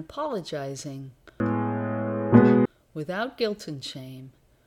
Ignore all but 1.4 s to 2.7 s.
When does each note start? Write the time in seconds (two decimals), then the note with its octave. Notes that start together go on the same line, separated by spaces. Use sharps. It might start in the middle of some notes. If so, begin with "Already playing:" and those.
Already playing: A2 G#3 B3
2.32 B2 G#3 B3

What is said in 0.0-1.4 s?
apologizing